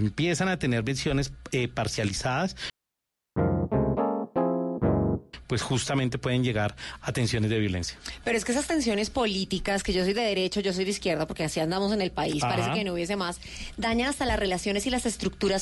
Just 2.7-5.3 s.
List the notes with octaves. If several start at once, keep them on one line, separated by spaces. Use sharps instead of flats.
C#2 F#2 D#3 F3 F5
C#2 C3 G#3 A3
G#3 A#3 C#4 G#4 A4
F3 C4 E4 G#4 G#5
C#2 F#2 A#2 E3 F#3 G#3